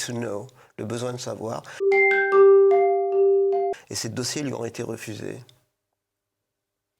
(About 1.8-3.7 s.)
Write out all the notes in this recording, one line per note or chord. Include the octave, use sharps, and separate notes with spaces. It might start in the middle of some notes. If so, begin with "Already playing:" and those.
Already playing: G4
G5 C7
G6
G4 D6
F5
G4
F5